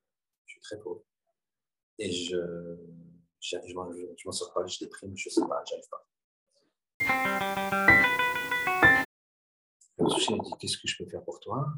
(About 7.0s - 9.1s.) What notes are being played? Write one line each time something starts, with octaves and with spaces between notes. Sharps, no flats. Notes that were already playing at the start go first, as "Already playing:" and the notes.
Already playing: C7
C4
G3
G3
G3
G3
C4 B6
B4
B4
B4
B4
F#4
C4 A6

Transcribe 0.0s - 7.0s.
Je suis très pauvre. Et je, je, je m'en sors pas, je déprime, je ne sais pas, j'arrive pas.